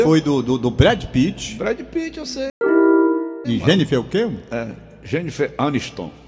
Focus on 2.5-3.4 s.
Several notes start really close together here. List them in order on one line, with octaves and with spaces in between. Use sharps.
A#4 G4 D#4 E4